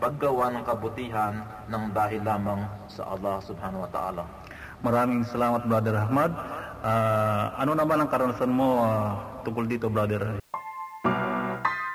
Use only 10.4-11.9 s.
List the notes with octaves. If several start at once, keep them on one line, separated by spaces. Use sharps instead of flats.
A5 C6
C2 B2 F#3 D6 F6
C6 D#6 G6 A6 B6